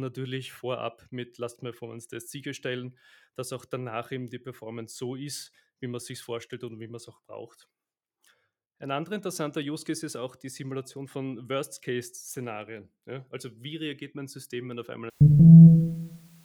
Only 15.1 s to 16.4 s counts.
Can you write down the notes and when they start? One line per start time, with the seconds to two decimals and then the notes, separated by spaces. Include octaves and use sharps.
15.21 D3
15.39 E3